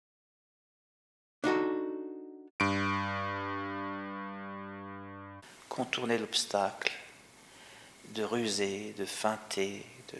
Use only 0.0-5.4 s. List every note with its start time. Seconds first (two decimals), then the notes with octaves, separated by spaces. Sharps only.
1.44 D4 D#4 F#4 A4
2.60 G2 D7